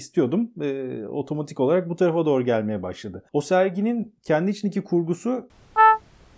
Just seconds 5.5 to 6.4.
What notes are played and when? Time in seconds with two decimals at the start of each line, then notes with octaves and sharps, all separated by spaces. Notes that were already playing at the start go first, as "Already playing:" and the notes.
5.77 A4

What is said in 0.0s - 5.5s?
istiyordum. E, otomatik olarak bu tarafa doğru gelmeye başladı. O serginin kendi içindeki kurgusu